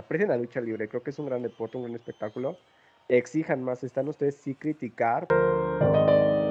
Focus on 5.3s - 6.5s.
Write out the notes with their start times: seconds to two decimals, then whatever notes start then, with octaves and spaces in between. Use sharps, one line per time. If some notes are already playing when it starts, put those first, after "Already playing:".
Already playing: D2 D3 F3 A#4 C5
5.81 G#1 G#2 D#3 D5
5.94 D#5
6.08 D5